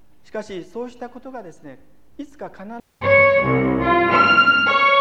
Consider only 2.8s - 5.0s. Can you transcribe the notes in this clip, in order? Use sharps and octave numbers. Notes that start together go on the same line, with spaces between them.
C#5
C2
F4
F6
C#5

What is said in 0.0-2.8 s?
しかしそうしたことがですねいつか必